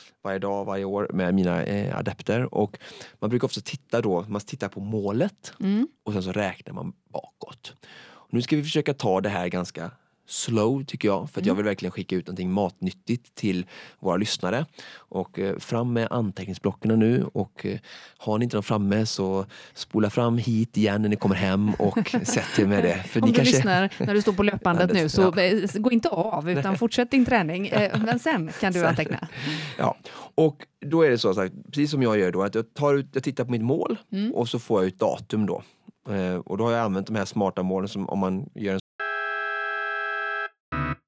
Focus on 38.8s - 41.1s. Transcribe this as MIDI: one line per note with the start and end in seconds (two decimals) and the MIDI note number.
39.00 40.46 68
39.00 40.46 76
39.00 40.46 79
40.72 40.92 38
40.72 40.92 49
40.72 40.92 59
40.72 40.92 63
40.72 40.92 76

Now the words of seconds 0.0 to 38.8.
varje dag, varje år med mina eh, adepter och man brukar också titta då, man tittar på målet mm. och sen så räknar man bakåt. Nu ska vi försöka ta det här ganska slow tycker jag. För mm. jag vill verkligen skicka ut någonting matnyttigt till våra lyssnare. Och eh, fram med anteckningsblocken nu och eh, har ni inte dem framme så spola fram hit igen när ni kommer hem och sätt er med det. För Om ni du kanske... lyssnar när du står på löpbandet nu så ja. Gå inte av utan fortsätt din träning. Eh, men sen kan du anteckna. Ja, och då är det så, så precis som jag gör då, att jag, tar ut, jag tittar på mitt mål mm. och så får jag ut datum då. Eh, och då har jag använt de här smarta målen som om man gör en